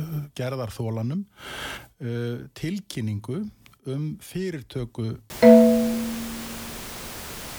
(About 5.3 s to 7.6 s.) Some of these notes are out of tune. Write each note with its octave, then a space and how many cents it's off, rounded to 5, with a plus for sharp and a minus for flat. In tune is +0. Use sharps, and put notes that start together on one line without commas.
A#3 -30 B4 +0 E5 +0